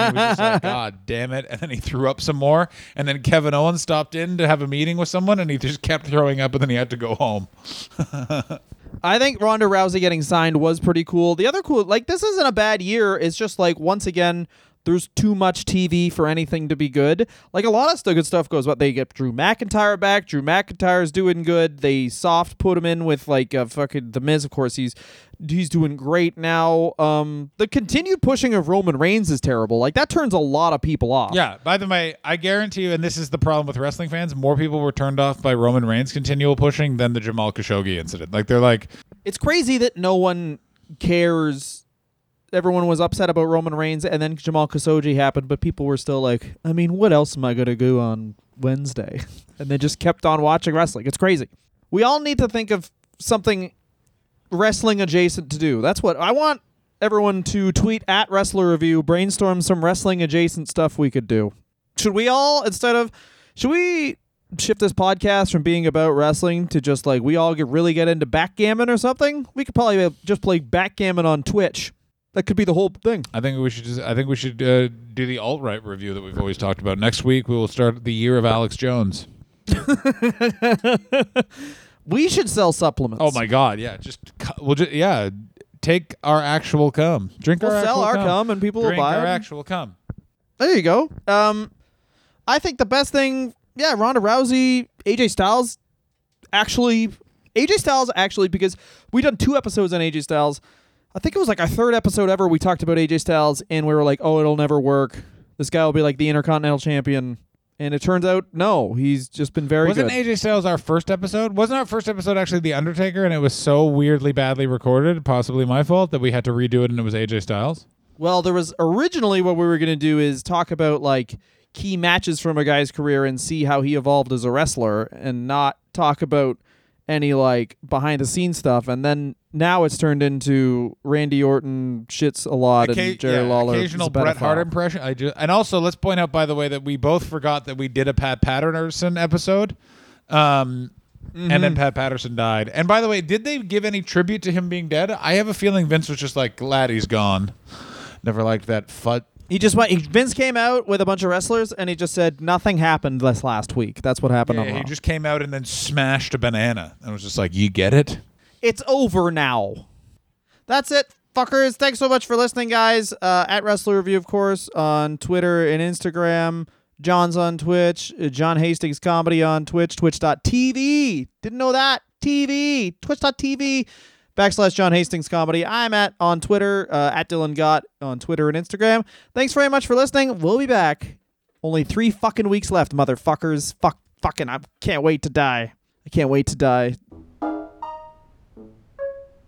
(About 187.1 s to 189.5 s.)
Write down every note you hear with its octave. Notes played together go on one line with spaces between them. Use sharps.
E2
D#4 G#4 B4 D5 E5 F5
D#5 A#5
A2
C#5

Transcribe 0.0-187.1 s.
was just like, "God damn it!" And then he threw up some more, and then Kevin Owens stopped in to have a meeting with someone, and he just kept throwing up, and then he had to go home. I think Ronda Rousey getting signed was pretty cool. The other cool, like, this isn't a bad year. It's just like, once again, there's too much TV for anything to be good. Like, a lot of st- good stuff goes, what they get Drew McIntyre back. Drew McIntyre's doing good. They soft put him in with, like, uh, fucking The Miz, of course. He's he's doing great now. Um, the continued pushing of Roman Reigns is terrible. Like, that turns a lot of people off. Yeah. By the way, I guarantee you, and this is the problem with wrestling fans, more people were turned off by Roman Reigns' continual pushing than the Jamal Khashoggi incident. Like they're like, it's crazy that no one cares. Everyone was upset about Roman Reigns, and then Jamal Khashoggi happened, but people were still like, I mean, what else am I gonna do on Wednesday? And they just kept on watching wrestling. It's crazy. We all need to think of something wrestling adjacent to do. That's what I want everyone to tweet at Wrestler Review, brainstorm some wrestling adjacent stuff we could do. Should we all instead of should we shift this podcast from being about wrestling to just like we all get really get into backgammon or something? We could probably just play backgammon on Twitch. That could be the whole thing. I think we should just, I think we should uh, do the alt right review that we've always talked about. Next week we will start the year of Alex Jones. We should sell supplements. Oh my God! Yeah, just we'll just yeah take our actual cum, drink We'll our sell actual our cum, cum and people drink will buy our it. actual cum. There you go. Um, I think the best thing, yeah, Ronda Rousey, AJ Styles, actually, AJ Styles actually because we've done two episodes on AJ Styles. I think it was like our third episode ever. We talked about AJ Styles and we were like, oh, it'll never work. This guy will be like the Intercontinental Champion. And it turns out, no, he's just been very Wasn't good. AJ Styles our first episode? Wasn't our first episode actually The Undertaker, and it was so weirdly badly recorded, possibly my fault, that we had to redo it, and it was AJ Styles. Well, there was originally what we were going to do is talk about like key matches from a guy's career and see how he evolved as a wrestler and not talk about any like behind the scenes stuff. And then now it's turned into Randy Orton shits a lot Occa- and Jerry yeah, Lawler. occasional Bret Hart impression. I just, and also let's point out, by the way, that we both forgot that we did a Pat Patterson episode, um, and Mm-hmm. then Pat Patterson died. And by the way, did they give any tribute to him being dead? I have a feeling Vince was just like glad he's gone. Never liked that fut. He just went. He, Vince came out with a bunch of wrestlers and he just said nothing happened this last week. That's what happened Yeah, he Raw. just came out and then smashed a banana. And was just like, you get it? It's over now. That's it, fuckers. Thanks so much for listening, guys. Uh, at Wrestler Review, of course, on Twitter and Instagram. John's on Twitch. Uh, John Hastings Comedy on Twitch. Twitch.tv. Didn't know that. TV. Twitch.tv backslash John Hastings Comedy. I'm at on Twitter, uh, at Dylan Gott on Twitter and Instagram. Thanks very much for listening. We'll be back. Only three fucking weeks left, motherfuckers. Fuck, fucking, I can't wait to die. I can't wait to die.